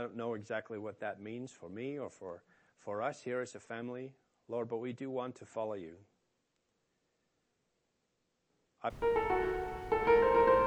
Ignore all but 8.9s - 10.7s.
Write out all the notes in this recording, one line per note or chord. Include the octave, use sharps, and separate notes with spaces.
A#4
A4
F#4
A4
A#4
C5
A#4
C5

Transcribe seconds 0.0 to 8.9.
don't know exactly what that means for me or for, for us here as a family, Lord, but we do want to follow you. I